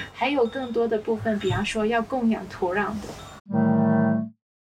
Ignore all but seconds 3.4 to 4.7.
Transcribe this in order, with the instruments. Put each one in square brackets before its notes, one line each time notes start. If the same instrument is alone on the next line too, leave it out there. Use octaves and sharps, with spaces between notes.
[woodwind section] A2 D#3 E3 G3 A3